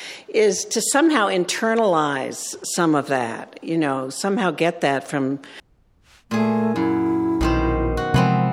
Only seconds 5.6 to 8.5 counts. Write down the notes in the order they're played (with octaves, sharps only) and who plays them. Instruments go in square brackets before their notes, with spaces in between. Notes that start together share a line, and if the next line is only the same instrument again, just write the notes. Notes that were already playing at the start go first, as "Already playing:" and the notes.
[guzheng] A#2 G#4 [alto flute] A3
[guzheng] F#2 [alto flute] E4
[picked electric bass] A#1 [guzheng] B2 D#3 C5
[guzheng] F#4
[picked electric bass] C3 F3 G#3 [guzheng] E3 B3 C4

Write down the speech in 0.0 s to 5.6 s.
is to somehow internalize some of that, you know, somehow get that from